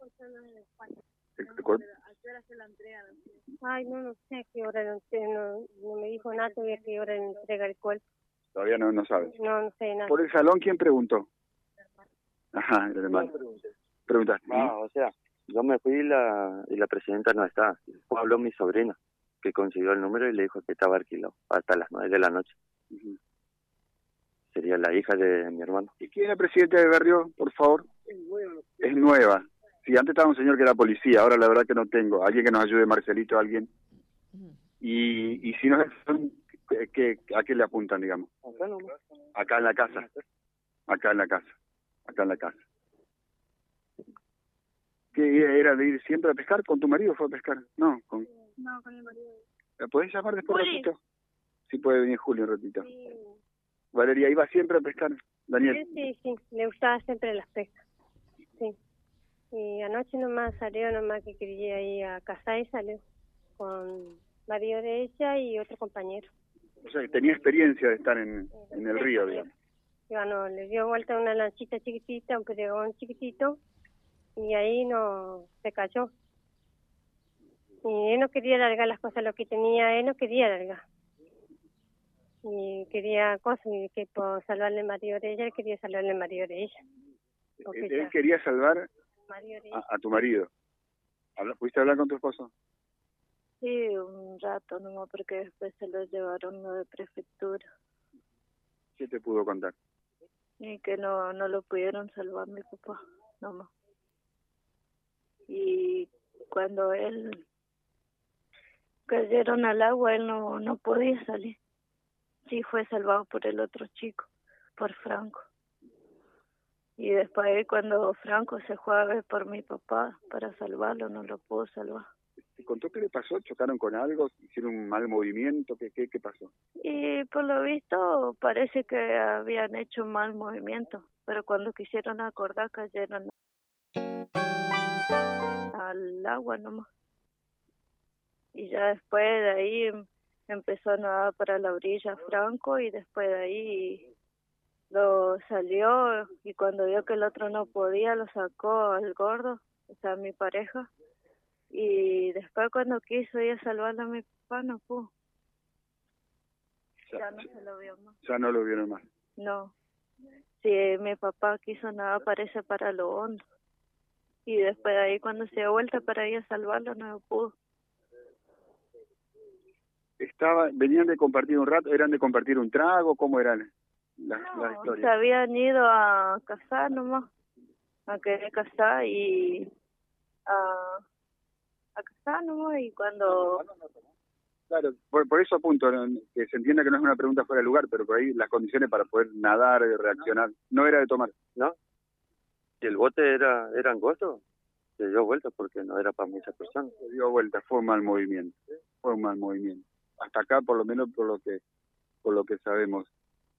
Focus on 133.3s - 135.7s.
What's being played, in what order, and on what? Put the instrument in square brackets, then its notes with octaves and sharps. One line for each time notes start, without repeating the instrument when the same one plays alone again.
[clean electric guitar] F#3 A#3 C#4
[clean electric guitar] E3 F#3 G3 [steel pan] C#5 [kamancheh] G5
[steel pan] B5 D6
[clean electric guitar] F#2 B3 [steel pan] A4 D5
[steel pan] A#4 C6